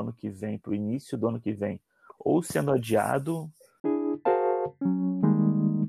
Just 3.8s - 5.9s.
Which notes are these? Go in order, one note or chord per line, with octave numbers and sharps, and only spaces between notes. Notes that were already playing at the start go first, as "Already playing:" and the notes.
D4 E4 G#4
F#4 G#4 A#4 C5 F5 A5
F#3 C#4
D#3 G3 G#3 A#3 D#4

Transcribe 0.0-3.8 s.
o ano que vem, para o início do ano que vem, ou sendo adiado